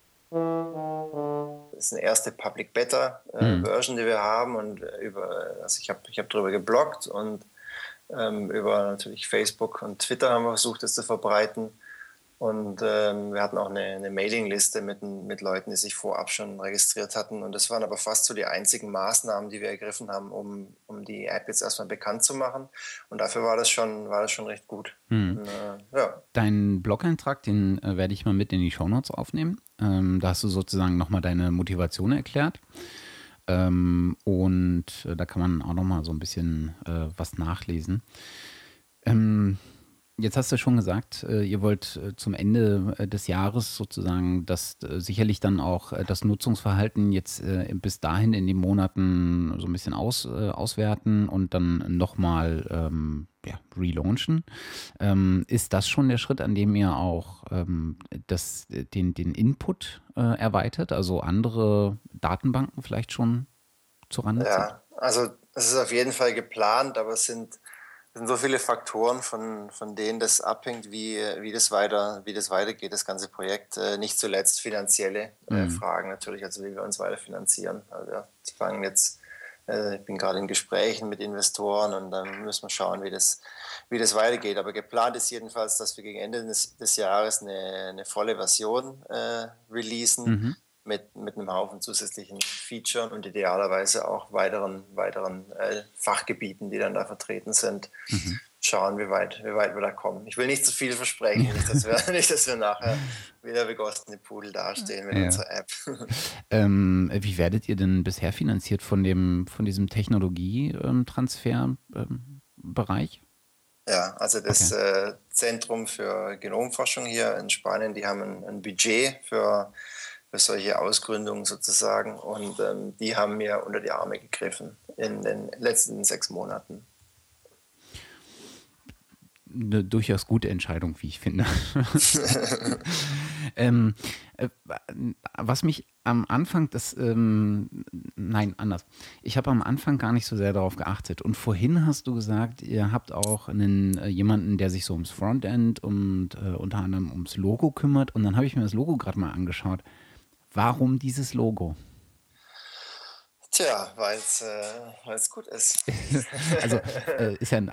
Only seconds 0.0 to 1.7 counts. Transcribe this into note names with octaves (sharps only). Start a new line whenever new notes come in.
E3
D#3
D3